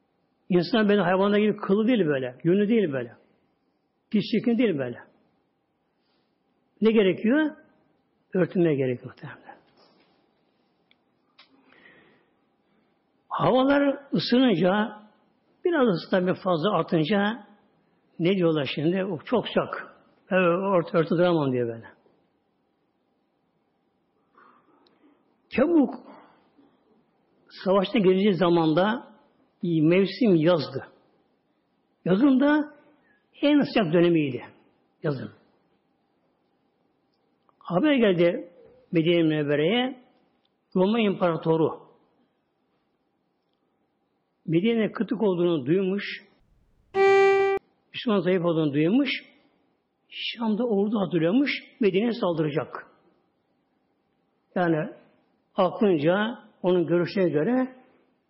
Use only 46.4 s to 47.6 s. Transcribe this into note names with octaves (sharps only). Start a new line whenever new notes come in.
G4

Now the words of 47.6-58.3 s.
Müslüman zayıf olduğunu duymuş. Şam'da ordu hazırlamış. Medine'ye saldıracak. Yani aklınca onun görüşüne göre